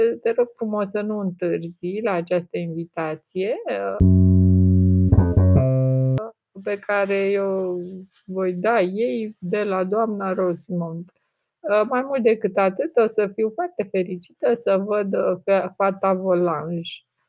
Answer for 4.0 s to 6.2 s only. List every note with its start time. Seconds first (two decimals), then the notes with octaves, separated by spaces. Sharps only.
4.01 F#2
5.12 F#2
5.17 F2
5.37 F#2
5.56 C3